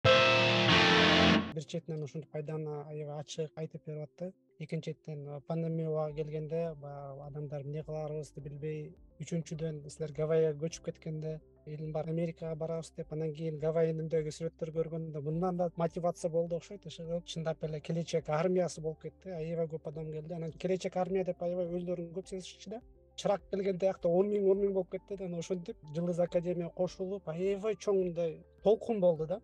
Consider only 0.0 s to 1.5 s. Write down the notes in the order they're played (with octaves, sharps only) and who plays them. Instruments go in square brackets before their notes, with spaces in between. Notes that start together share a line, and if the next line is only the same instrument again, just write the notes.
[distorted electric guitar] A#2 E5 [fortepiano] C5 E6
[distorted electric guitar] F2 [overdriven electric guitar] D#3 A3